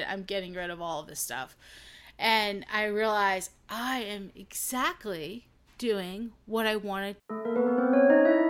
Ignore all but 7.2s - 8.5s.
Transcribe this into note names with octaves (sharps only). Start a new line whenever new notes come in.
A3 A4
A#3 A#4
B3 B4
B3 B4
C4 C5
C#4 C#5
D#4 D#5
E4 E5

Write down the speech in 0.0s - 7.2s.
I'm getting rid of all of this stuff, and I realized I am exactly doing what I wanted